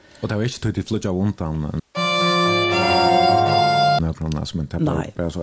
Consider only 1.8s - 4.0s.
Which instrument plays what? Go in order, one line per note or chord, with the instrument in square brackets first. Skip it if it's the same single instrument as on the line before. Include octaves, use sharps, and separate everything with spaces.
[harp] F3 [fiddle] D5
[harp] F3
G#2
[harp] F#2 [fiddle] F5
[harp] F2
F#2
F#2
G#2
[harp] D3 [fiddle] F5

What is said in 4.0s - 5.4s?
någon som inte bara bara så.